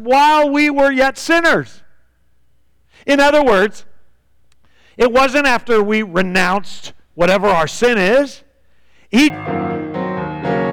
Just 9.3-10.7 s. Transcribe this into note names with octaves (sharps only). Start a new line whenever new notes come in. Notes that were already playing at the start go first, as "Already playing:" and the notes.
Already playing: G#1
F#2 D#3 A#3 F4
D#3
F#3 C4
D#2
C#3 F#3 A#3 C#4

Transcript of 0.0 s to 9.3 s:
while we were yet sinners. In other words, it wasn't after we renounced whatever our sin is. He,